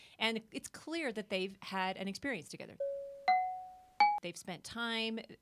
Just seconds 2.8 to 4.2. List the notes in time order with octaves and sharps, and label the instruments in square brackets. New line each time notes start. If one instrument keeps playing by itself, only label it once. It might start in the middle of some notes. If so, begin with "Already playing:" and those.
Already playing: [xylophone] C#5
F#5
G#5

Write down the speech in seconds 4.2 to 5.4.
They've spent time.